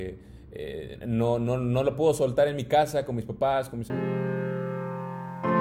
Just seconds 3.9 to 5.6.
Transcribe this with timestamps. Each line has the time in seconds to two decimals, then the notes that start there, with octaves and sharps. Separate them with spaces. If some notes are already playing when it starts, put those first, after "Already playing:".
Already playing: C3 F3 G#3
5.44 C#3 F3 A3 C6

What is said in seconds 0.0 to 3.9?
eh, no, no, no lo puedo soltar en mi casa con mis papás, con mis